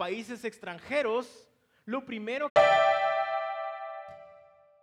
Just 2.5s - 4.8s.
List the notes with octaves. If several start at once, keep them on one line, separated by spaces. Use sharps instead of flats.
D5 E5 G5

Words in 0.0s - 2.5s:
países extranjeros, lo primero